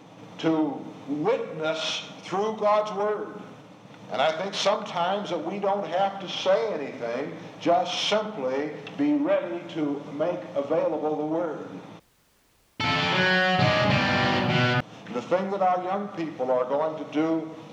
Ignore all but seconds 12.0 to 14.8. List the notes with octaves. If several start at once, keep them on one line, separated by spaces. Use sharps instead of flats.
C4 A4
F#3
G#3 D4
B2 G3
B2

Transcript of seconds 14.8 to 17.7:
The thing that our young people are going to do